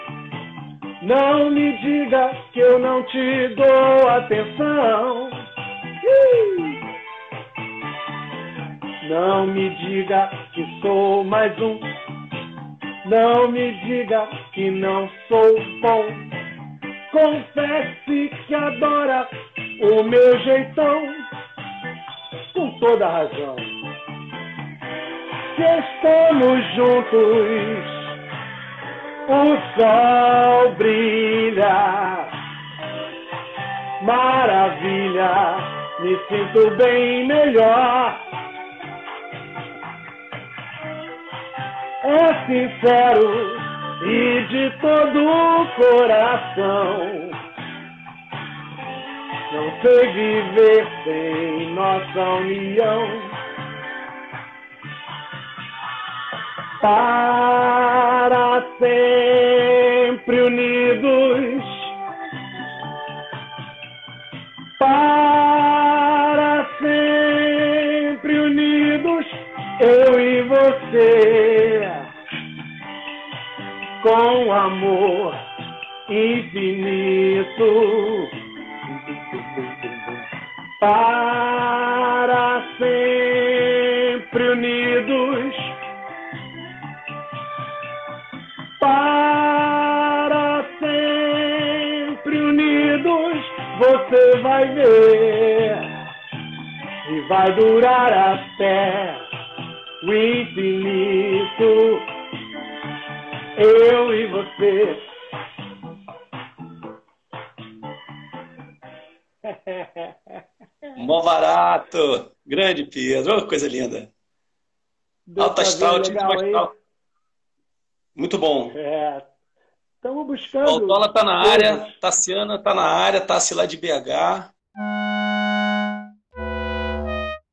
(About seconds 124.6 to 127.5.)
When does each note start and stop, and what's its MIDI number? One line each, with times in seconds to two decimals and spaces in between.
124.77 126.14 56
124.77 126.09 78
126.35 127.31 38
126.35 127.00 71
127.06 127.34 75